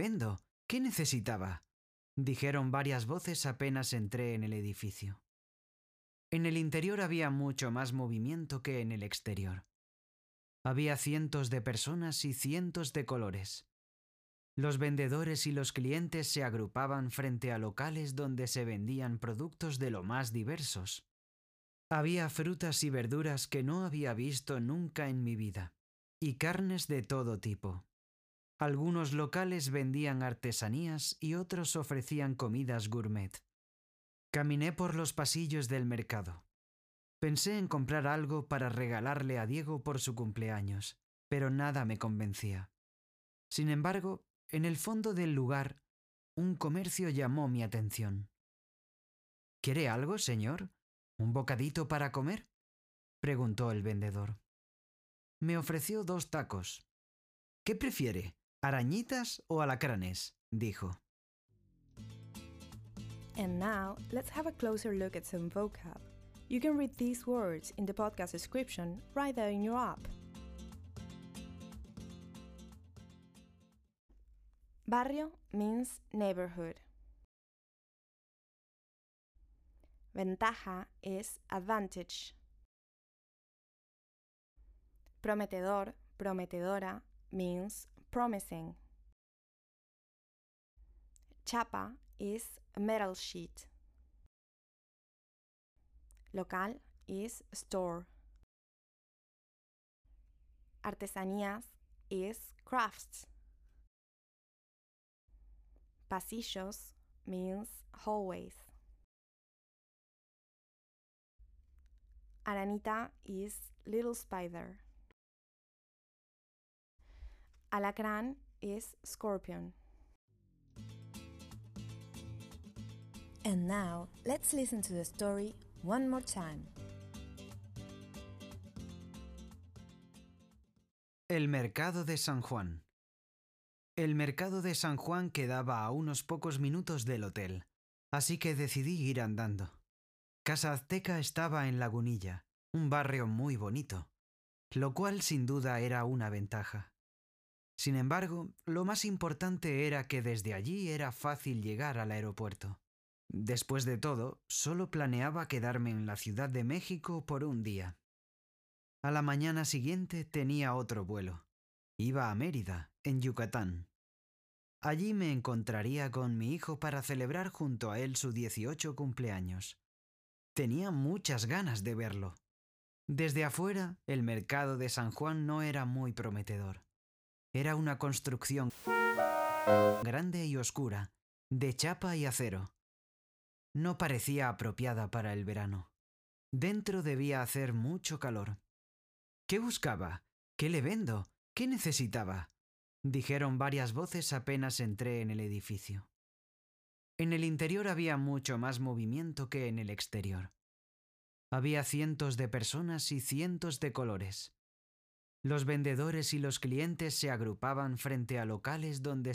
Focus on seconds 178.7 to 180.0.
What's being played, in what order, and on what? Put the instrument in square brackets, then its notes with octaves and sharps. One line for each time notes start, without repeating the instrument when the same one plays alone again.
[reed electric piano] A3 F#4 [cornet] A#4
[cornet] D#4 [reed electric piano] D5 E5 F#5
[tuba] G#2 [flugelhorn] C5 [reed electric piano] E5 F#5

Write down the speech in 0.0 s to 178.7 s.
vendo? ¿Qué necesitaba? dijeron varias voces apenas entré en el edificio. En el interior había mucho más movimiento que en el exterior. Había cientos de personas y cientos de colores. Los vendedores y los clientes se agrupaban frente a locales donde se vendían productos de lo más diversos. Había frutas y verduras que no había visto nunca en mi vida, y carnes de todo tipo. Algunos locales vendían artesanías y otros ofrecían comidas gourmet. Caminé por los pasillos del mercado. Pensé en comprar algo para regalarle a Diego por su cumpleaños, pero nada me convencía. Sin embargo, en el fondo del lugar, un comercio llamó mi atención. ¿Quiere algo, señor? ¿Un bocadito para comer? preguntó el vendedor. Me ofreció dos tacos. ¿Qué prefiere, arañitas o alacranes? dijo. And now, let's have a closer look at some vocab. You can read these words in the podcast description right there in your app. Barrio means neighborhood. Ventaja is advantage. Prometedor, prometedora means promising. Chapa is a metal sheet. Local is store. Artesanías is crafts. Pasillos means hallways. Aranita is little spider. Alacrán is scorpion. And now, let's listen to the story one more time. El Mercado de San Juan. El Mercado de San Juan quedaba a unos pocos minutos del hotel, así que decidí ir andando. Casa Azteca estaba en Lagunilla, un barrio muy bonito, lo cual sin duda era una ventaja. Sin embargo, lo más importante era que desde allí era fácil llegar al aeropuerto. Después de todo, solo planeaba quedarme en la Ciudad de México por un día. A la mañana siguiente tenía otro vuelo. Iba a Mérida, en Yucatán. Allí me encontraría con mi hijo para celebrar junto a él su 18 cumpleaños. Tenía muchas ganas de verlo. Desde afuera, el mercado de San Juan no era muy prometedor. Era una construcción